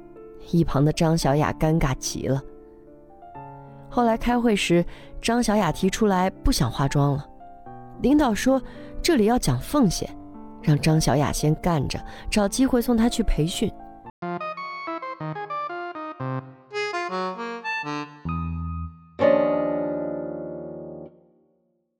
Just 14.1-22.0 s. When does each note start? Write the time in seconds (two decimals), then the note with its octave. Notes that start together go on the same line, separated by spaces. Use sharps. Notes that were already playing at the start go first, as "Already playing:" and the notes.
14.22 F3
14.41 D#5
14.57 C#6
14.87 E4
15.02 C5
15.20 D#3
15.35 G#4
15.50 D5
15.69 F4
15.95 D#4
16.20 C3
16.73 G#4
16.93 F4
17.10 F#3
17.36 A#3
17.64 A5
17.84 D3
18.25 E2 D#6
19.19 D#2 F3 C#4 D4 D#5